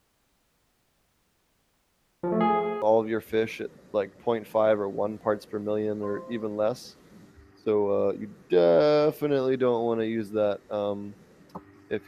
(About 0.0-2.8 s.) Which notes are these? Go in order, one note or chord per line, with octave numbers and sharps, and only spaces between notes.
F3
A3
G#4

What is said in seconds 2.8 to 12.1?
all of your fish at like 0.5 or 1 parts per million or even less. So uh, you definitely don't want to use that um, if